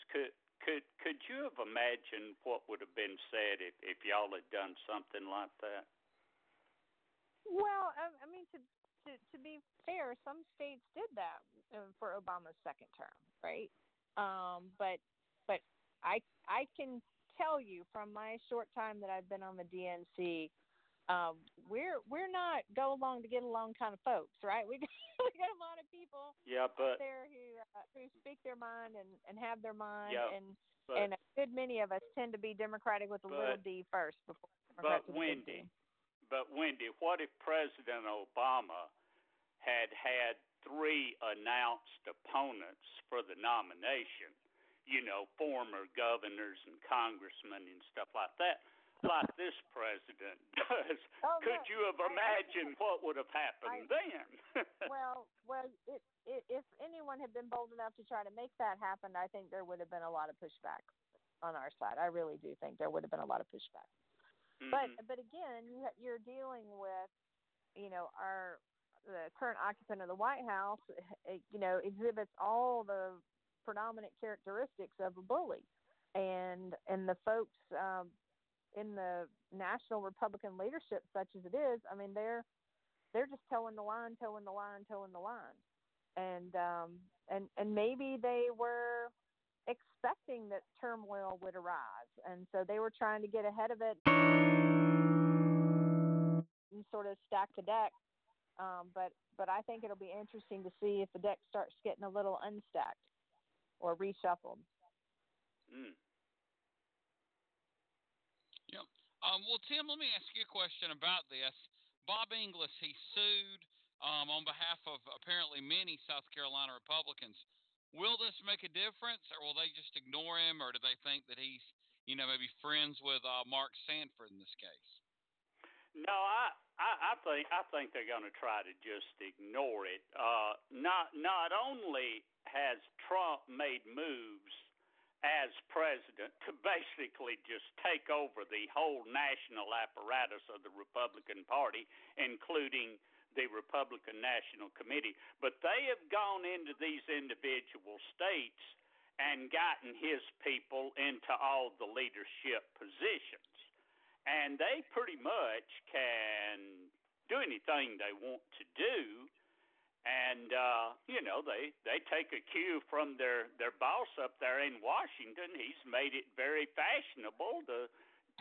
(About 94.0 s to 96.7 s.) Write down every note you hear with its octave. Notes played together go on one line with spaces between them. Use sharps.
E3 D4 D#4 C#5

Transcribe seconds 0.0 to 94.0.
Could could could you have imagined what would have been said if if y'all had done something like that? Well, I, I mean to to to be fair, some states did that uh, for Obama's second term, right? Um, but but I I can tell you from my short time that I've been on the DNC, um, we're we're not go along to get along kind of folks, right? We we got a lot of people yeah, but, there who uh, who speak their mind and and have their mind, yeah, and but, and a good many of us tend to be Democratic with a but, little d first before Democrats but Wendy, but Wendy, what if President Obama had had three announced opponents for the nomination? you know, former governors and congressmen and stuff like that, like this president does. Oh, Could look, you have imagined I, what would have happened I, then? well, well, it, it, if anyone had been bold enough to try to make that happen, I think there would have been a lot of pushback on our side. I really do think there would have been a lot of pushback. Mm-hmm. But but again, you, you're dealing with, you know, our the current occupant of the White House, eh, you know, exhibits all the predominant characteristics of a bully, and and the folks um, in the national Republican leadership, such as it is, I mean they're they're just toeing the line, toeing the line, toeing the line, and um, and and maybe they were expecting that turmoil would arise, and so they were trying to get ahead of it